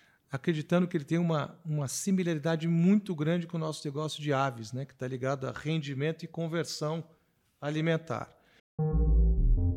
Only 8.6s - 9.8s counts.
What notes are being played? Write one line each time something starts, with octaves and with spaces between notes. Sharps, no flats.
D#3
A#1
A1
D#1
F2